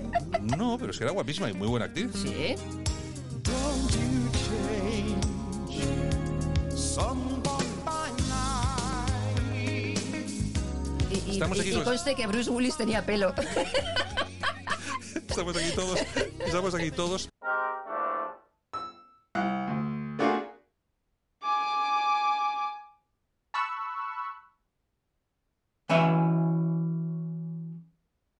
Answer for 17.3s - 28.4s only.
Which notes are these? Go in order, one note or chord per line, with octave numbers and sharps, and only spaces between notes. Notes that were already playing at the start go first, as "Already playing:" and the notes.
G#3 C4 G4 A#4
A#1 E2 G2 A3 D4
E6
C2 F#6
D2
A3 A#3 D4 F4 F#4 G#4
G#5 D6
A5 B5 C#6 E6 F#6
E3 F#3 C#4 B4 E5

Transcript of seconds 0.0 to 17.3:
No, pero es que era guapísima y muy buena actriz. Sí. Y, y- Estamos aquí y- y conste que Bruce Willis tenía pelo. Estamos aquí todos. Estamos aquí todos.